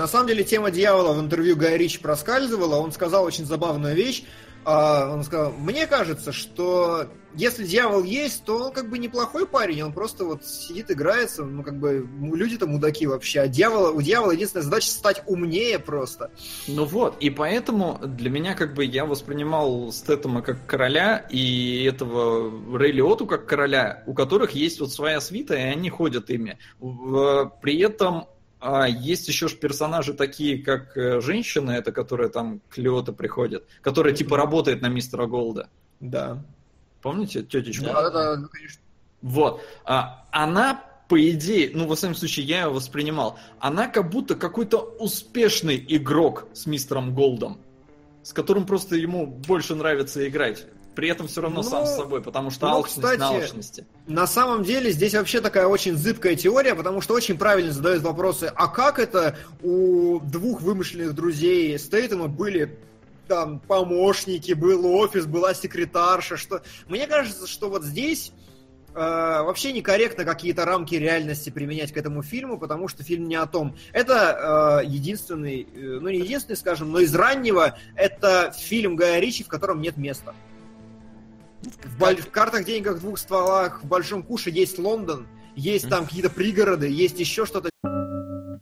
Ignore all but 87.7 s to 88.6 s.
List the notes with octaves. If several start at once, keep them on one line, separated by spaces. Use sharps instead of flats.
G2 C#4 D5 E6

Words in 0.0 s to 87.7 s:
На самом деле, тема дьявола в интервью Гая Ричи проскальзывала. Он сказал очень забавную вещь. А, Он сказал, мне кажется, что если дьявол есть, то он как бы неплохой парень, он просто вот сидит, играется, ну как бы люди-то мудаки вообще, а дьявола, у дьявола единственная задача стать умнее просто. Ну вот, и поэтому для меня как бы я воспринимал Стэттема как короля и этого Рэй Лиоту как короля, у которых есть вот своя свита, и они ходят ими. При этом а, есть еще ж персонажи такие, как э, женщина, это которая там к Лиоту приходит, которая типа работает на мистера Голда. Да. Помните тетечку? Да, это, ну, конечно. Вот. А, она, по идее, ну, во всяком случае, я ее воспринимал, она как будто какой-то успешный игрок с мистером Голдом, с которым просто ему больше нравится играть. При этом все равно Ну, сам с собой, потому что ну, алчность кстати, на алчности. На самом деле здесь вообще такая очень зыбкая теория, потому что очень правильно задают вопросы, а как это у двух вымышленных друзей Стейтема были там помощники, был офис, была секретарша, что... Мне кажется, что вот здесь э, вообще некорректно какие-то рамки реальности применять к этому фильму, потому что фильм не о том. Это э, единственный, э, ну не единственный, скажем, но из раннего, это фильм Гая Ричи, в котором нет места. В, в картах деньгах двух стволах в большом куше есть Лондон, есть там какие-то пригороды, есть еще что-то.